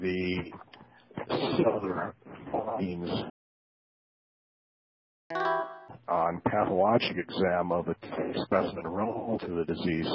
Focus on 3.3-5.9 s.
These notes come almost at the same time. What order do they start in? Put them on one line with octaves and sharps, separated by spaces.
E3 F#4 G4 E4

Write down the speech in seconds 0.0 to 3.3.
the cellular findings